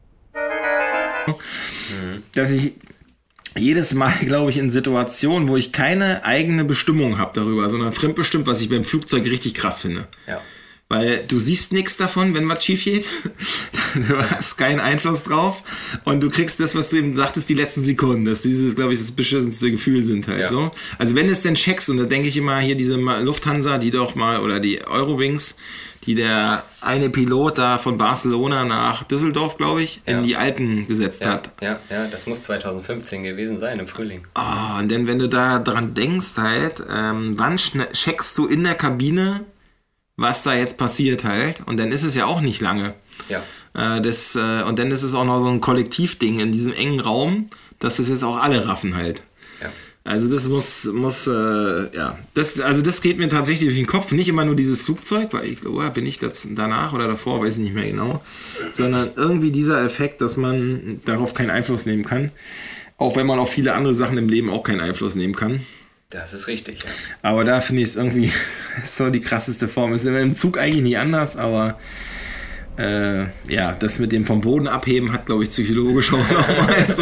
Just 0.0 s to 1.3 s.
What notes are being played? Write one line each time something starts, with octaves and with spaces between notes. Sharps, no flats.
D4 A#4 D#5
D#4 A4 G#5 C6
D4 A#4 D#5 F#5 G#5 B5
C5 F#5 G#5 A5
C4 D#4 E4 F5 G5 A5
B4 G5 A5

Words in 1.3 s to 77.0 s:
Mhm. Dass ich jedes Mal, glaube ich, in Situationen, wo ich keine eigene Bestimmung habe darüber, sondern fremdbestimmt, was ich beim Flugzeug richtig krass finde. Ja. Weil du siehst nichts davon, wenn was schief geht. du hast keinen Einfluss drauf. Und du kriegst das, was du eben sagtest, die letzten Sekunden. Dass dieses, glaube ich, das beschissenste Gefühl sind halt ja. so. Also wenn es denn checkst, und da denke ich immer hier diese Lufthansa, die doch mal, oder die Eurowings, die der eine Pilot da von Barcelona nach Düsseldorf, glaube ich, ja. in die Alpen gesetzt ja, hat. Ja, ja, das muss 2015 gewesen sein, im Frühling. Oh, und dann, wenn du da dran denkst halt, ähm, wann checkst du in der Kabine, was da jetzt passiert halt. Und dann ist es ja auch nicht lange. Ja. Äh, das, äh, und dann ist es auch noch so ein Kollektivding in diesem engen Raum, dass das jetzt auch alle raffen halt. Ja. Also das muss, muss, äh, ja, das, also das geht mir tatsächlich durch den Kopf. Nicht immer nur dieses Flugzeug, weil ich glaube, oh, bin ich das danach oder davor, weiß ich nicht mehr genau, sondern irgendwie dieser Effekt, dass man darauf keinen Einfluss nehmen kann. Auch wenn man auf viele andere Sachen im Leben auch keinen Einfluss nehmen kann. Das ist richtig, ja. Aber da finde ich es irgendwie so die krasseste Form. Ist im Zug eigentlich nie anders, aber äh, ja, das mit dem vom Boden abheben hat, glaube ich, psychologisch auch nochmal so